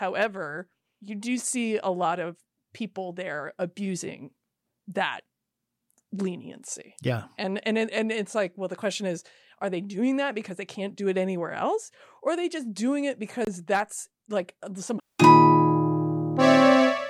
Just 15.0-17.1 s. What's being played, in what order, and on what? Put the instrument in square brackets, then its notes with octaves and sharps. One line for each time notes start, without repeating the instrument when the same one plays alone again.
[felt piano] A#2 D#3 [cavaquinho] G#4 B5
[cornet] C4 [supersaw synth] C#5 D5 E5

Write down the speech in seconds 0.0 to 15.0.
However, you do see a lot of people there abusing that leniency. Yeah. And and it, and it's like, well, the question is, are they doing that because they can't do it anywhere else, or are they just doing it because that's like some